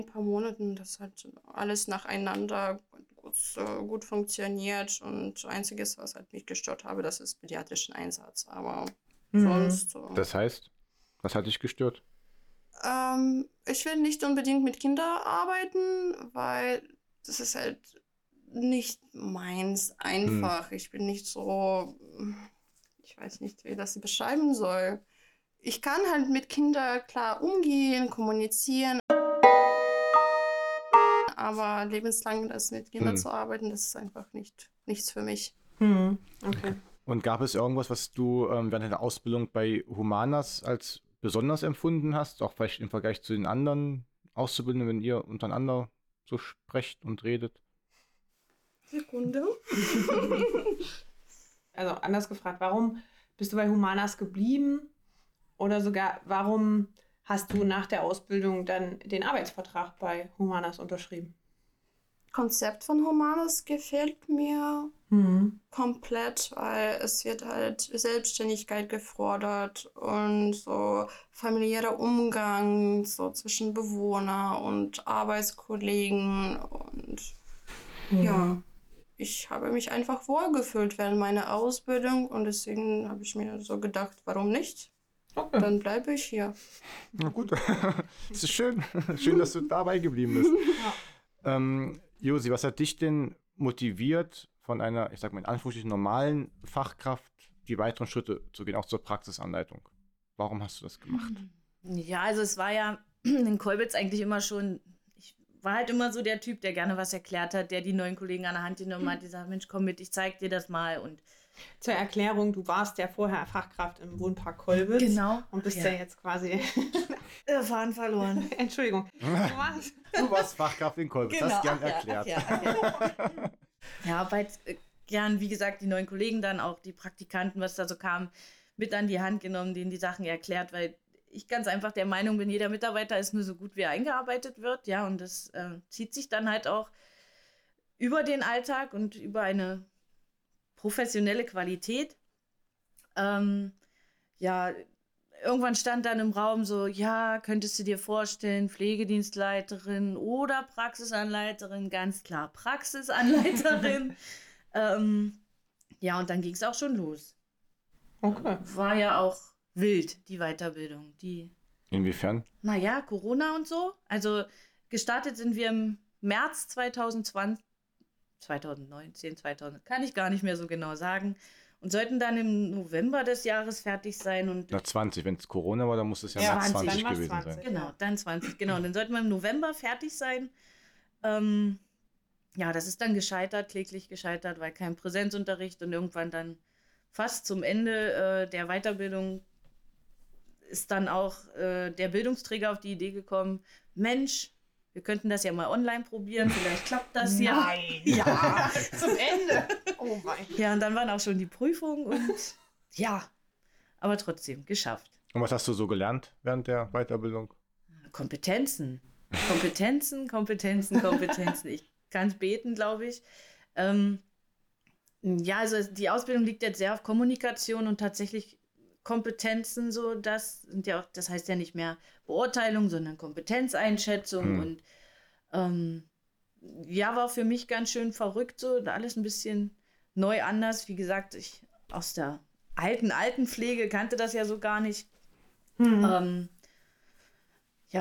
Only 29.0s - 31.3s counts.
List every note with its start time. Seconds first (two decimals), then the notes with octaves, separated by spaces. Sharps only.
29.10 D#4 D5
29.43 B4 D#5 G5
30.14 A#5 D#6
30.93 G#4 A#4 A#5 D6